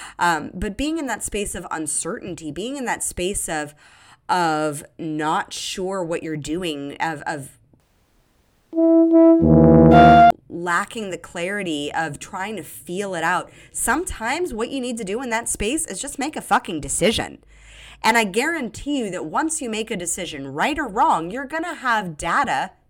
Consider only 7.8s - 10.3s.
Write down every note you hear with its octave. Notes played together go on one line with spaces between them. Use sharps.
E4
E4
D#2 E3
F5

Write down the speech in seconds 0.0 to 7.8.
Um, but being in that space of uncertainty, being in that space of of not sure what you're doing, of of